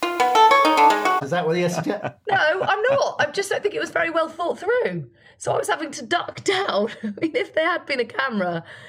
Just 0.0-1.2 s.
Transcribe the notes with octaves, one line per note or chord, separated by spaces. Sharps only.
F4
B3
A4
C#5
D#4
D3
G#3
F#4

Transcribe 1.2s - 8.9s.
Is that what you're suggesting? no, I'm not. I just don't think it was very well thought through. So I was having to duck down. I mean, if there had been a camera,